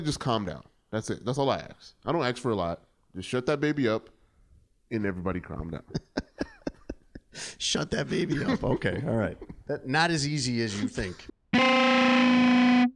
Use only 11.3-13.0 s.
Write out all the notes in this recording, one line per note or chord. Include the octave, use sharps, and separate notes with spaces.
B3 C5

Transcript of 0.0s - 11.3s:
just calm down. That's it. That's all I ask. I don't ask for a lot. Just shut that baby up, and everybody calm down. Shut that baby up. Okay, all right. That not as easy as you think,